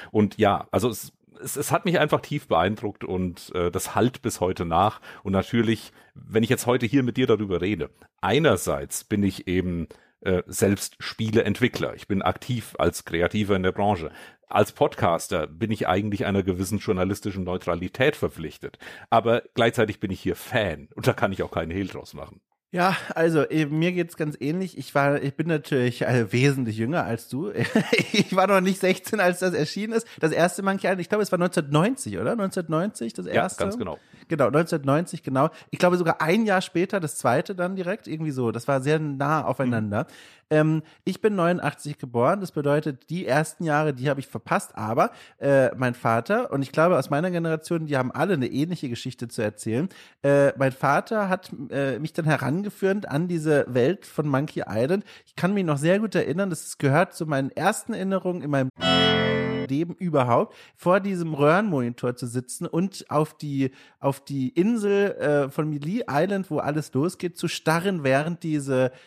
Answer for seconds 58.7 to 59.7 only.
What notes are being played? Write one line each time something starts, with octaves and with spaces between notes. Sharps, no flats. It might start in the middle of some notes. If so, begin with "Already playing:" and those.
F2 C3 F3 A3 E5 F#5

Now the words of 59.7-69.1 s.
Leben überhaupt, vor diesem Röhrenmonitor zu sitzen und auf die, auf die Insel äh, von Melee Island, wo alles losgeht, zu starren, während diese